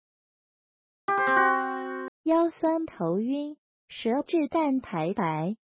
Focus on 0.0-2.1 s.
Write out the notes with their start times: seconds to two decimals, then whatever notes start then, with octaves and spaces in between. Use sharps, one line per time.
1.08 G4
1.17 C5
1.27 C4
1.36 F#4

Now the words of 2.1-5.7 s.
腰酸头晕、舌质淡苔白、